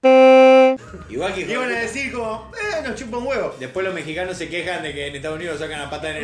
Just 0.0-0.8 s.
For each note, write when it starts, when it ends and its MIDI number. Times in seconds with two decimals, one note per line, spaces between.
0.05 0.70 60